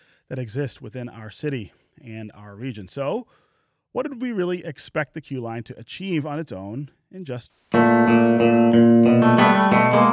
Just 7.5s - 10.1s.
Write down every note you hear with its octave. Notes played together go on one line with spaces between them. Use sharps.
A#2 A3
A#2
A#2
A#2
B2
A3
G3 A3 B3
A3
B2 A3
G#3 A#3